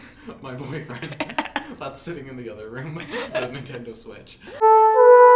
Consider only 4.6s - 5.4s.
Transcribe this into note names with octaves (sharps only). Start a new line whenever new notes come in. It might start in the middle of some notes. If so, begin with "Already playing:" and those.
Already playing: A4
B4